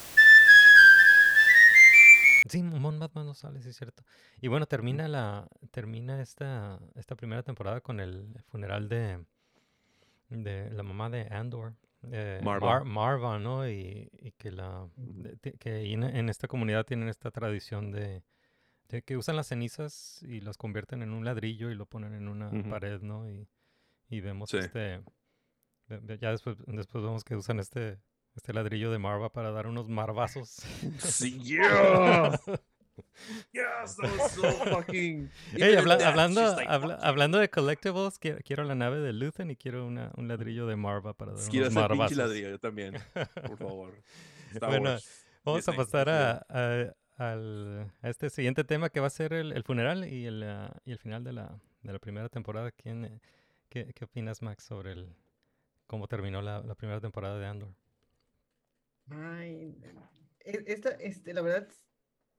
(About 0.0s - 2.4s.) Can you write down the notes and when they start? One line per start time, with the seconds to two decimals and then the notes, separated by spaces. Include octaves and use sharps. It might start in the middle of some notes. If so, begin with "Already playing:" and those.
0.17 A6
0.47 G#6
0.76 G6
0.98 A6
1.05 G#6
1.35 A6
1.49 B6
1.54 A#6
1.74 C7
1.93 D7
2.23 C#7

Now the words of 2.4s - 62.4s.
Sí, Mon Mothma no sale, sí es cierto. Y bueno, termina la termina esta esta primera temporada con el funeral de de la mamá de Andor, eh, Marva. Mar- Marva, ¿no? Y, y que la de- que en, en esta comunidad tienen esta tradición de, de que usan las cenizas y las convierten en un ladrillo y lo ponen en una pared, ¿no? Y, y vemos Sí. este ya después después vemos que usan este este ladrillo de Marva para dar unos marvazos. Sí, yeah. Yes, that was so fucking. Hey, habla- that, hablando, like, habla- hablando de collectibles, quiero, quiero la nave de Luthen y quiero una, un ladrillo de Marva para dar Quiero unos marvazos. ladrillo, yo también. Por favor. Star Bueno, Wars. Vamos a Disney, pasar por a, a- al- a este siguiente tema que va a ser el, el funeral y el, ah, y el final de la, de la primera temporada. ¿Quién, eh, qué, qué opinas, Max, sobre el, cómo terminó la, la primera temporada de Andor? Ay, e- esta, este, la verdad,